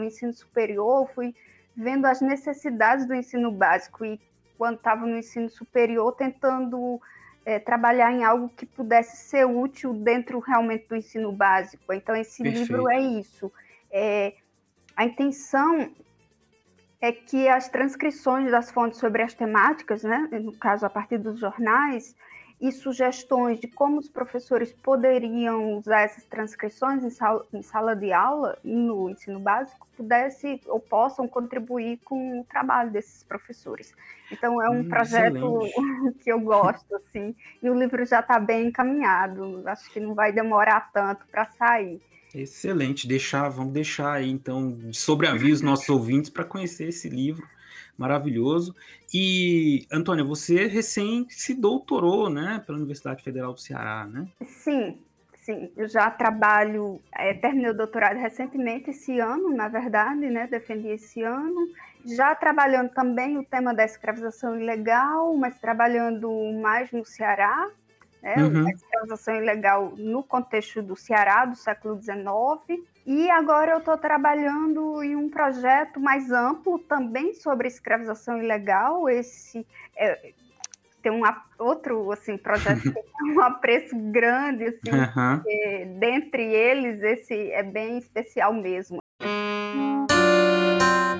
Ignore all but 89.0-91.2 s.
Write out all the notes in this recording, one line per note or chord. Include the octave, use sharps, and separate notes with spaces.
G#3
C#4
F#3 D4 F4 D5
C4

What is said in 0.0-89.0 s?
ensino superior, fui vendo as necessidades do ensino básico e quando estava no ensino superior, tentando é, trabalhar em algo que pudesse ser útil dentro realmente do ensino básico. Então, esse Perfeito. livro é isso. É, a intenção é que as transcrições das fontes sobre as temáticas, né, no caso a partir dos jornais, e sugestões de como os professores poderiam usar essas transcrições em sala, em sala de aula, no ensino básico, pudesse ou possam contribuir com o trabalho desses professores. Então é um hum, projeto excelente. que eu gosto, assim, e o livro já está bem encaminhado, acho que não vai demorar tanto para sair. Excelente, deixar, vamos deixar aí então de sobreaviso nossos ouvintes para conhecer esse livro maravilhoso. E, Antônia, você recém se doutorou, né, pela Universidade Federal do Ceará, né? Sim, sim. Eu já trabalho, é, terminei o doutorado recentemente, esse ano, na verdade, né, defendi esse ano. Já trabalhando também o tema da escravização ilegal, mas trabalhando mais no Ceará, né, uhum. a escravização ilegal no contexto do Ceará do século XIX. E agora eu estou trabalhando em um projeto mais amplo também sobre escravização ilegal. Esse é, tem um outro assim projeto que tem um apreço grande assim. Uhum. dentre eles esse é bem especial mesmo